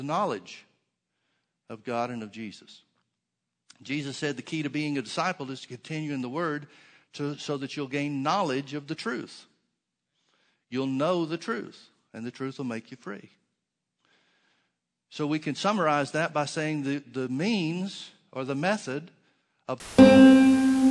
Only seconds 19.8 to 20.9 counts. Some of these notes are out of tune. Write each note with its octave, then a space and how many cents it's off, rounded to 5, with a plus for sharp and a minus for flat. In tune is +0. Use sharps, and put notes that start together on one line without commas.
C4 +20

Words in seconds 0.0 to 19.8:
knowledge of God and of Jesus. Jesus said the key to being a disciple is to continue in the Word to, so that you'll gain knowledge of the truth. You'll know the truth, and the truth will make you free. So we can summarize that by saying the, the means or the method of